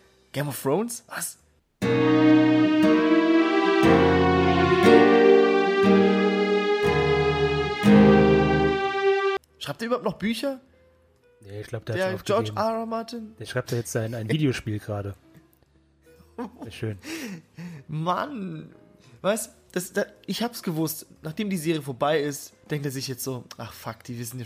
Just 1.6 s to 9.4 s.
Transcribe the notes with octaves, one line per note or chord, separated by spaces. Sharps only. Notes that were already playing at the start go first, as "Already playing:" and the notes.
B2 F#3 A#3 C#4 D#4
F#3 A#3 D#4 E4
G4
F2 C#3 F3 A#3 F#4
F4
F#3 A#3 D4 F#4 G4 A#4
G4
G3 A#3 D#4 G#4
G#4
D#2 D3 F#3 G#4
G#4
D2 C3 D#3 G#3 G4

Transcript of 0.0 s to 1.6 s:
Game of Thrones? Was?